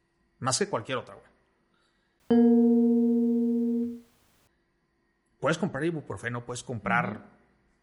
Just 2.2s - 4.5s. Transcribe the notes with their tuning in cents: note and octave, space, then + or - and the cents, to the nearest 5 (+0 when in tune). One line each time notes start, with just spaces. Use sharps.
A#3 +30 A#4 -25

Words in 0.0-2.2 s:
Más que cualquier otra, güey.